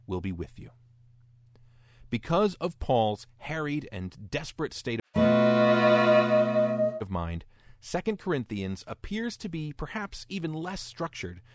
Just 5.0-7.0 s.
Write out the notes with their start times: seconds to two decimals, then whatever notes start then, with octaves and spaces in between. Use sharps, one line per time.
5.16 B2 A3 F4 F#4 B4 D#5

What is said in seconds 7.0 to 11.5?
of mind, 2 Corinthians appears to be perhaps even less structured